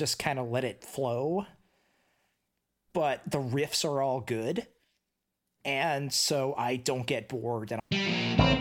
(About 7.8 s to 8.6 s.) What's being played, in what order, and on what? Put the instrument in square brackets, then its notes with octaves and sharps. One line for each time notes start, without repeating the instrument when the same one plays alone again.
[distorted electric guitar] G3
F3 A#3
[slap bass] A1 C#3 [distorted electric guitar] C4